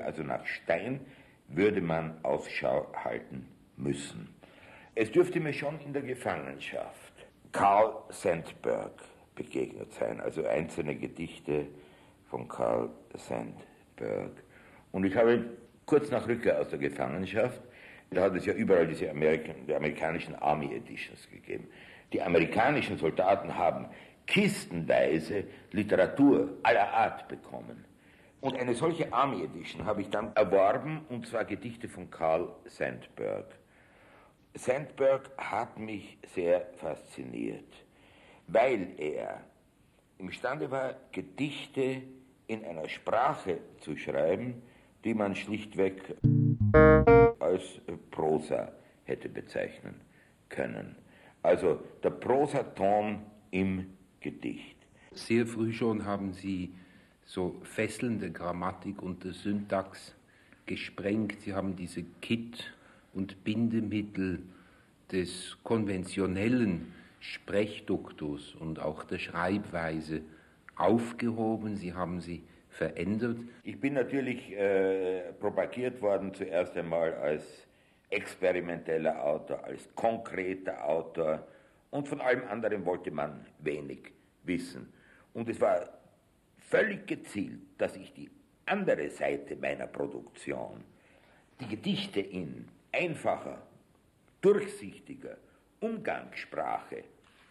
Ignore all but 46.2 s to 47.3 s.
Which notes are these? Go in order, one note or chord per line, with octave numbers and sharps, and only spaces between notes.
A#2 D3
G#2
C2 C3 D#3 G#3
A#1 C3 A#3 C#4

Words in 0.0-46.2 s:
Also nach Stein würde man Ausschau halten müssen. Es dürfte mir schon in der Gefangenschaft Karl Sandberg begegnet sein, also einzelne Gedichte von Karl Sandberg. Und ich habe kurz nach Rückkehr aus der Gefangenschaft, da hat es ja überall diese Amerikan, die amerikanischen Army Editions gegeben. Die amerikanischen Soldaten haben kistenweise Literatur aller Art bekommen. Und eine solche Army Edition habe ich dann erworben, und zwar Gedichte von Karl Sandberg. Sandberg hat mich sehr fasziniert, weil er imstande war, Gedichte in einer Sprache zu schreiben, die man schlichtweg